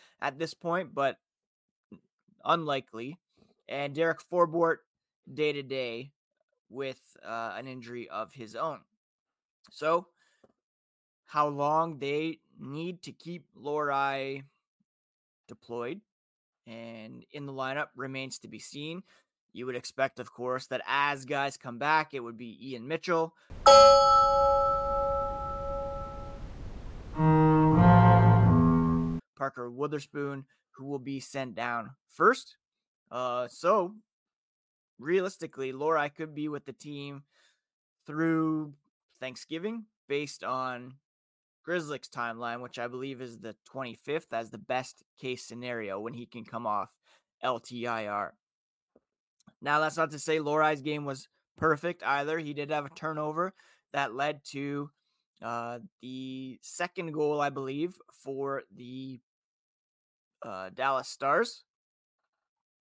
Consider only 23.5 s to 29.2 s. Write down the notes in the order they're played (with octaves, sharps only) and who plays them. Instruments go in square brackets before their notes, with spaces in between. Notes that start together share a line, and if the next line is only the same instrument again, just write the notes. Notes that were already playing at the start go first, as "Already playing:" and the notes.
[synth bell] C#5 G#5 E6
[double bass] D#3
A1 F3
E2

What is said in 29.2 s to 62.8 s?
Parker Wotherspoon, who will be sent down first. Uh, so realistically, Lohrei could be with the team through Thanksgiving based on Grzelcyk's timeline, which I believe is the 25th as the best case scenario when he can come off LTIR. Now, that's not to say Lohrei's game was perfect either. He did have a turnover that led to uh, the second goal, I believe, for the uh, Dallas Stars.